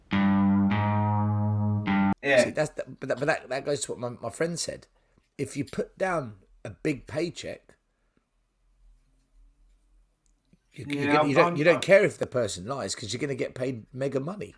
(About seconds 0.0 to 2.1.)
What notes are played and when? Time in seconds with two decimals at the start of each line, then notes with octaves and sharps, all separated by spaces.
0.13 G2
0.71 G#2
1.87 G2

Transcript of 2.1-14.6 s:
Yeah. See, that's the, but that, but that, that goes to what my, my friend said. If you put down a big paycheck, you, Yeah, gonna, you don't you don't care if the person lies because you're going to get paid mega money.